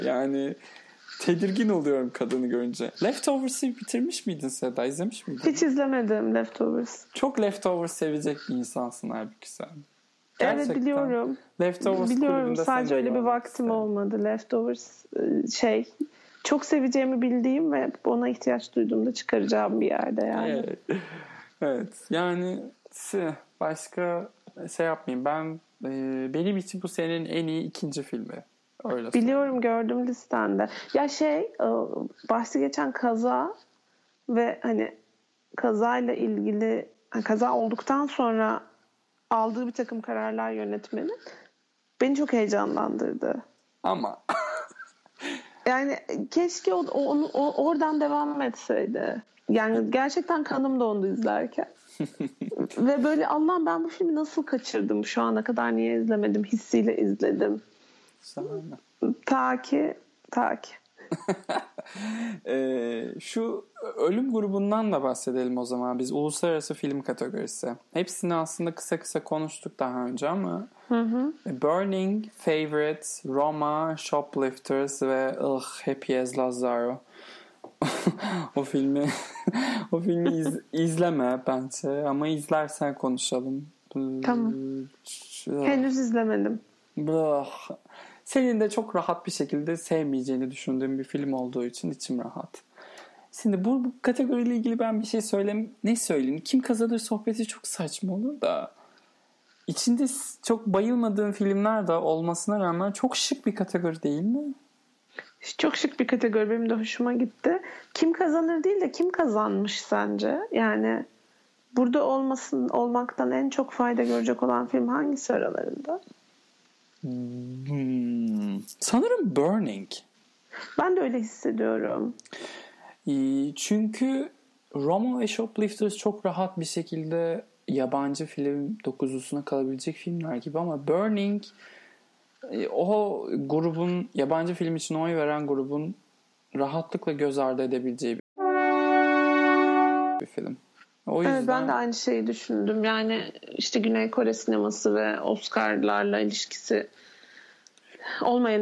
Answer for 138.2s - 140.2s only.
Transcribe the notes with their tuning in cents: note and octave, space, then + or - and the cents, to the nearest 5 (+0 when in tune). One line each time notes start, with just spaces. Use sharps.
D4 -5 F#4 +5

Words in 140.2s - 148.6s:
bir film. O yüzden... Evet ben de aynı şeyi düşündüm. Yani işte Güney Kore sineması ve Oscar'larla ilişkisi olmayan